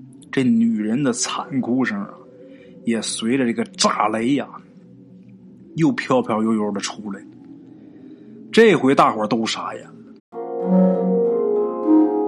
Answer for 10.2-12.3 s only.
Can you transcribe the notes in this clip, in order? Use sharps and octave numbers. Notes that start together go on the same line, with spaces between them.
F3 A#3 C#4 F#4
C3 D#3 F#3 A#3
C3 D#3 A#3
C#3 F3 G#3 C4
C#3 F3 G#3 C4
C#3 F#3 C#4 D#4 G#4